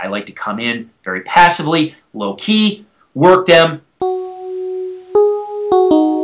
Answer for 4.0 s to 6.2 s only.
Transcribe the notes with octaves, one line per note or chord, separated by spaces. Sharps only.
F#4
G#4
F#4
D#4